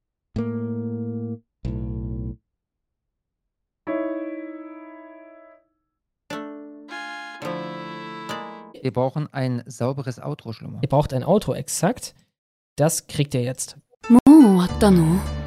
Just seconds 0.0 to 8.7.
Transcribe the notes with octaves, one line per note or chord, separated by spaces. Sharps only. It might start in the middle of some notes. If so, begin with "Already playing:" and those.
A2 A#3
B1 A2
D#4 E4 C#5
A3 D4
F4 G#5
D3 F3 A3 E4
G#3 A#3 D5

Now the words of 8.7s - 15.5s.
Halt, wir brauchen ein sauberes Outro, Schlummer. Ihr braucht ein Outro, exakt. Das kriegt ihr jetzt. もう終わったの